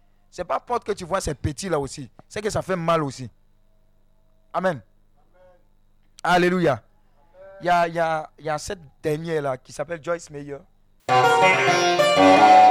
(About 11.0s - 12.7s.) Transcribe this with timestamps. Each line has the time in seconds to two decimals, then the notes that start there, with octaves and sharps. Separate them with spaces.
11.09 B2
11.24 A#4
11.42 F#3
11.53 C3
11.67 F3
11.99 D5
12.16 F#2
12.36 G#2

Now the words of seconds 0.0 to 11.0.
C'est pas porte que tu vois, c'est petit là aussi. C'est que ça fait mal aussi. Amen. Alléluia. Il y a, cette dernière là qui s'appelle Joyce Meyer.